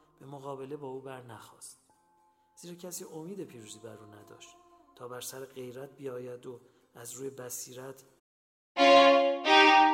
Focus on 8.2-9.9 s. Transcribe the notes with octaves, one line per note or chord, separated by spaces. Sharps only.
C#4 F4
D#4 G4